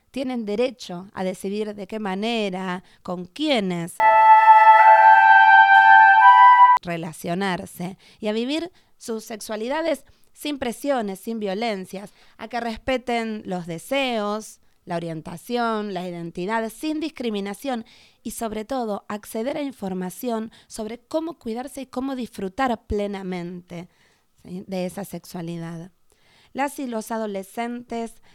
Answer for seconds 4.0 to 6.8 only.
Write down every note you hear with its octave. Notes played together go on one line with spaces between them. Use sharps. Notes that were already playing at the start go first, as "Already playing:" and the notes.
Already playing: E5 A5
G5
A5
B5